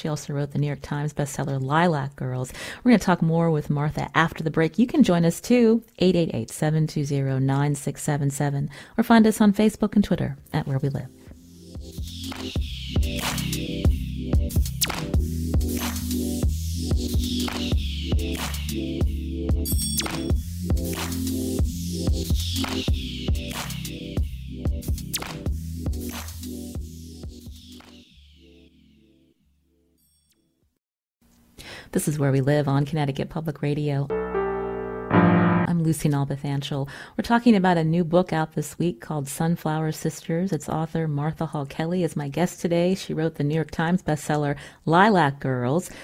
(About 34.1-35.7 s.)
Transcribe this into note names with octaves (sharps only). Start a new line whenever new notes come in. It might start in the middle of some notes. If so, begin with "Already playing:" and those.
Already playing: B1 B2 A4
G4
A1 G2 F3